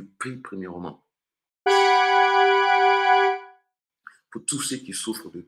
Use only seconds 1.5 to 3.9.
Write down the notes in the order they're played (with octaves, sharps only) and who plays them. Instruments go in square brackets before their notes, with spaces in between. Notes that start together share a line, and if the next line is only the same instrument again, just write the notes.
[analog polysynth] G4 F#5 B5 F#6 G#6 D7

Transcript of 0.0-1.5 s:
prie premièrement